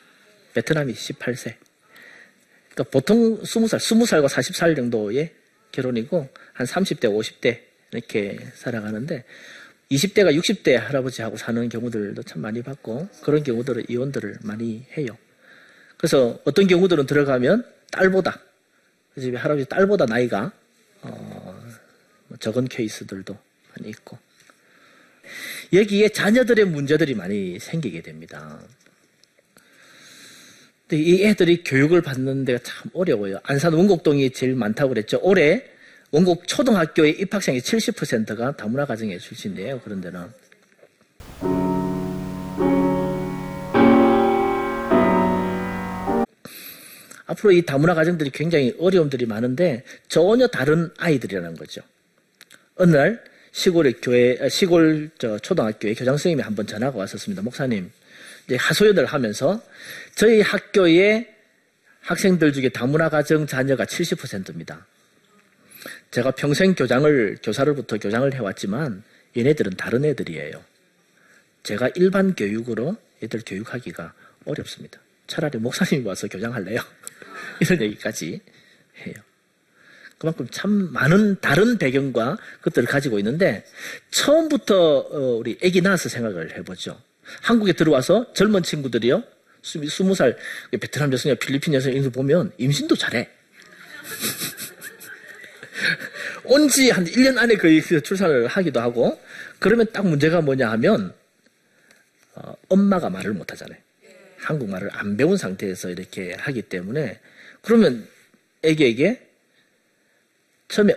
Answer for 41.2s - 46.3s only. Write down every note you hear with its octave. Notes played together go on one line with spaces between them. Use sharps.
F#2 D3 F#3
D3 F#3 C#4
A#2 G3 C#4 G4
G2 F#3 B3 E4
A#3 D4 G4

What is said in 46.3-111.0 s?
앞으로 이 다문화 가정들이 굉장히 어려움들이 많은데 전혀 다른 아이들이라는 거죠. 어느 날 시골의 교회, 아, 시골 저 초등학교에 교장 선생님이 한번 전화가 왔었습니다. 목사님, 이제 하소연을 하면서 저희 학교의 학생들 중에 다문화 가정 자녀가 70%입니다. 제가 평생 교장을, 교사로부터 교장을 해왔지만 얘네들은 다른 애들이에요. 제가 일반 교육으로 애들 교육하기가 어렵습니다. 차라리 목사님이 와서 교장할래요. 이런 얘기까지 해요. 그만큼 참 많은 다른 배경과 것들을 가지고 있는데 처음부터 어, 우리 애기 낳아서 생각을 해보죠. 한국에 들어와서 젊은 친구들이요. 스무 살 베트남 여성이나 필리핀 여성 거 보면 임신도 잘해. 온지한 1년 안에 거의 그 출산을 하기도 하고 그러면 딱 문제가 뭐냐 하면 어, 엄마가 말을 못 하잖아요. 한국말을 안 배운 상태에서 이렇게 하기 때문에 그러면 애기에게 처음에